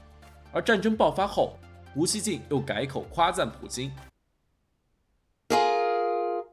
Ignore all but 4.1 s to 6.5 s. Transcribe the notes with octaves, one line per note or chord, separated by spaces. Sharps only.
F4 G#4 A#4